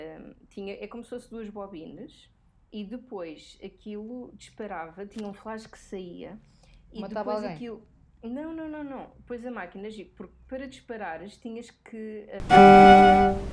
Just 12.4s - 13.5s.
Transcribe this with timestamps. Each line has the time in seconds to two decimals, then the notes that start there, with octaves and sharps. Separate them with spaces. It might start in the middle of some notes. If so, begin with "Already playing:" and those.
12.51 G3 F#5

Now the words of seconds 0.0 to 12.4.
um, tinha, é como se fosse duas bobinas e depois aquilo disparava, tinha um flash que saía e Matava depois alguém. aquilo Não, não, não, não. Pois a máquina, Gico, porque para disparares tinhas que.